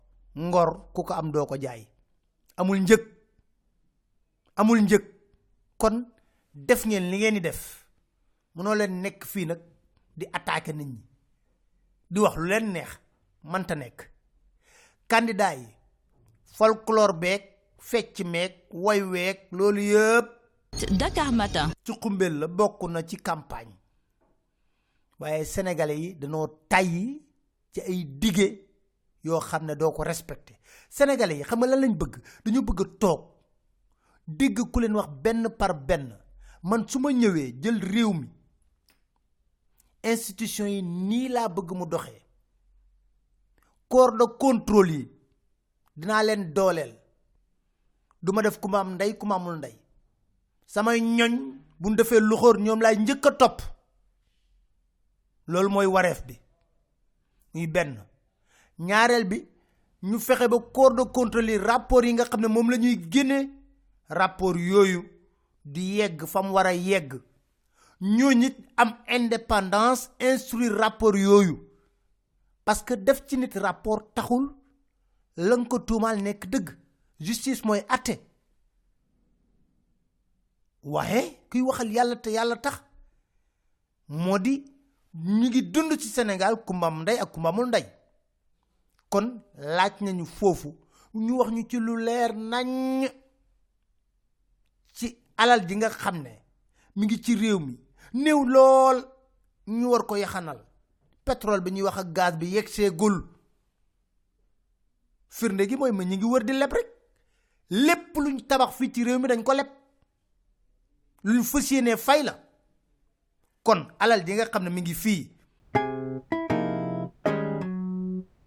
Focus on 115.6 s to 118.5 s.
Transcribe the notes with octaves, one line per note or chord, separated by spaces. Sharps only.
C3 G#4 G#5
E4
C3 F3 A#3 D#4 E4 G#4
D#3 G3 G#3 C#4 G#4 D#5
F#3